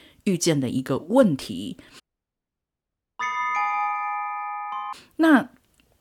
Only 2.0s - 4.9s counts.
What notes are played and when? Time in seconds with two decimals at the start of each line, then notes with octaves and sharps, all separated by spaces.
3.19 B5 D#6 A6 C7 C#7
3.55 G#5 D7
4.72 C6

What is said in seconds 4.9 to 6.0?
那